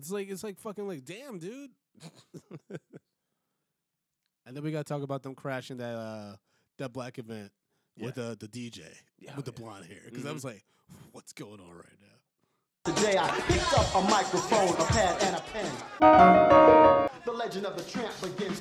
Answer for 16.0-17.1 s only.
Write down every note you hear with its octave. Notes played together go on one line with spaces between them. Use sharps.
D#4 F#5
F#5
F#3 F5
D#5
D#4 C#5
A#4
C#5